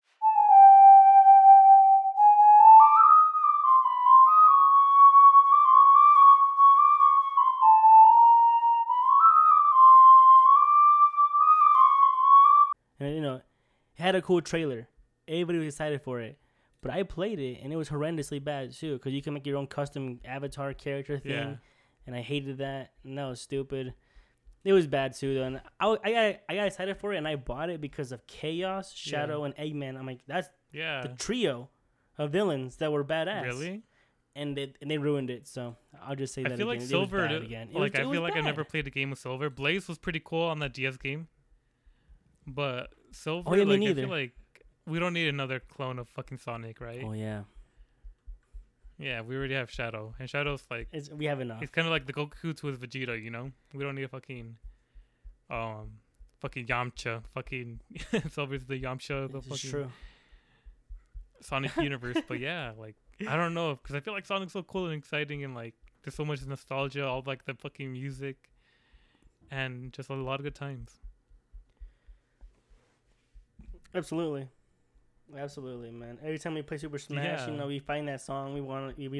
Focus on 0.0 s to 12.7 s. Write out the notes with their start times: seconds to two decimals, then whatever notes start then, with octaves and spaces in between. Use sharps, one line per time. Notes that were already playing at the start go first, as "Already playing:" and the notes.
0.22 A5
0.35 G#5
0.49 G5
2.17 G#5
2.38 G#5
2.59 A5
2.79 D6
2.96 E6
3.01 D#6
3.34 D#6
3.43 D6
3.64 C6
3.80 C6
3.84 B5
4.05 C6
4.26 D#6
4.48 C#6
5.43 C#6
5.52 D6
5.64 C6
5.73 C#6
5.94 D6
6.16 C#6
6.57 C#6
6.78 D6
6.99 C#6
7.20 C#6
7.37 B5
7.41 C6
7.62 A5
7.83 A5
8.04 A#5
8.88 B5
9.03 C6
9.09 C#6
9.20 E6
9.30 D#6
9.51 D6
9.72 C6
10.46 C#6
10.56 D6
11.39 D#6
11.60 D6
11.75 C6
11.81 C#6
12.02 C6
12.23 C#6
12.44 D6